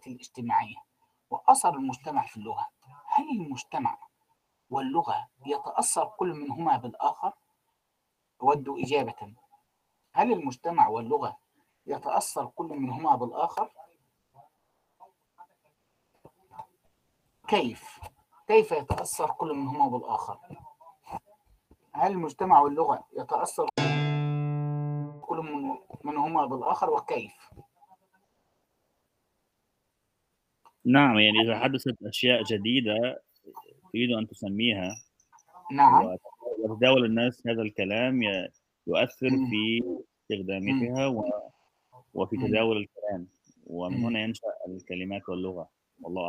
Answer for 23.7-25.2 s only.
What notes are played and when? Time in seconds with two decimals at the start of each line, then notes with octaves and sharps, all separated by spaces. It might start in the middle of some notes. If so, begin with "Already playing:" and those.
23.78 D3